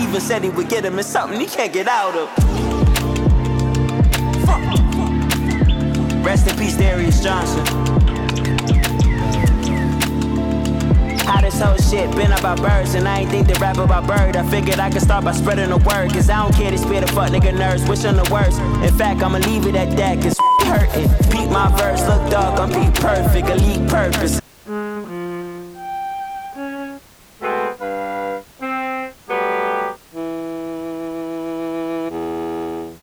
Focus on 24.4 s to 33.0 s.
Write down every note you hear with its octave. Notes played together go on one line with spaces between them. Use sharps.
G#3
F3
G5
C#4
B2 G#3 A3 B3 C4
G2 B4 F5
C4
F#3 G3 A3 B3 G4
E3
E2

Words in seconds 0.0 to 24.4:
Even said he would get him in something he can't get out of. Rest in peace, Darius Johnson. How this whole shit been about birds, and I ain't think to rap about bird. I figured I could start by spreading the word, cause I don't care to spare the fuck nigga nerves, wishing the worst. In fact, I'ma leave it at that, cause hurting. Peep my verse, look dog, I'm beat perfect, elite purpose.